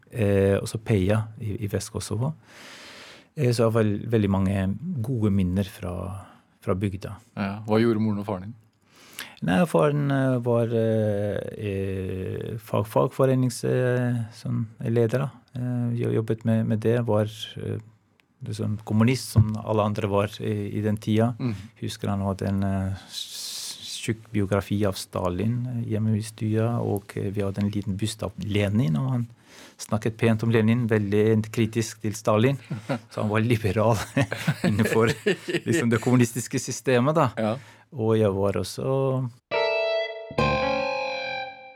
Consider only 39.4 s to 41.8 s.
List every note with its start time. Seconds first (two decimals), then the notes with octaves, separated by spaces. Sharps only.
39.52 A4 A#4 D5 E5
40.38 D2 C5 G5 G#5
40.63 C#4